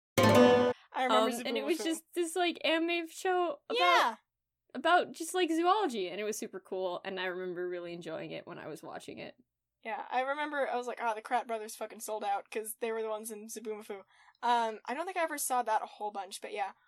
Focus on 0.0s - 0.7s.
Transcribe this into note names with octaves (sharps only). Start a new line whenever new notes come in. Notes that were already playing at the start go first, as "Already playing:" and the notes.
F3
A3
D4
B3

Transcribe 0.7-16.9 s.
I Um, remember and it was just this like anime show about yeah. about just like zoology, and it was super cool. And I remember really enjoying it when I was watching it. Yeah, I remember I was like, ah, the Kratt brothers fucking sold out because they were the ones in Zoboomafoo. Um, I don't think I ever saw that a whole bunch, but yeah,